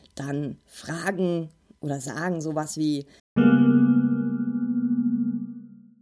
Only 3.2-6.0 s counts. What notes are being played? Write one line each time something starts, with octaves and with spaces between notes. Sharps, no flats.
C#3 G3 G#3 A#3 B3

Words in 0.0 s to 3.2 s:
dann fragen oder sagen sowas wie,